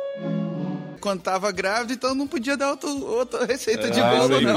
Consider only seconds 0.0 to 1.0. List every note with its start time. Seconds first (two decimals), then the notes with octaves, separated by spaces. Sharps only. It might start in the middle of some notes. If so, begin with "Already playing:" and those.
Already playing: C#5
0.13 E3 G#3 C#4 F4
0.49 D3 F#3 B3 D4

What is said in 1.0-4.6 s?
Quando tava grávida, então não podia dar outro, outra receita de Ah, bolo, não.